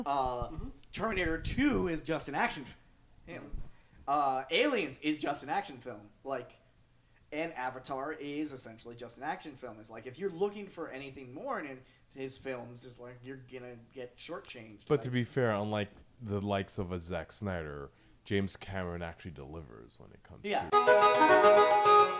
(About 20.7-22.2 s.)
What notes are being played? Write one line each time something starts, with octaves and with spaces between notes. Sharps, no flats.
B3 G#4
G#3 B4
B3 G#4
B3
D#4
G#3 F#4
G#3 G#4
B3 G#4
G#4
F#3 G#4
F#3